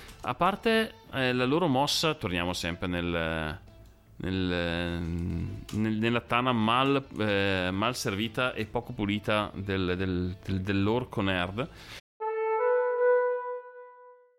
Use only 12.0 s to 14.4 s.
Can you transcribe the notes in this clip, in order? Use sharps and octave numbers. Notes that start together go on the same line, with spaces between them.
A4
B4
B4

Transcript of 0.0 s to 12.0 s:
a parte eh, la loro mossa, torniamo sempre nel, nel- nel- nella tana mal, eh, mal servita e poco pulita del, del, del- dell'orco nerd.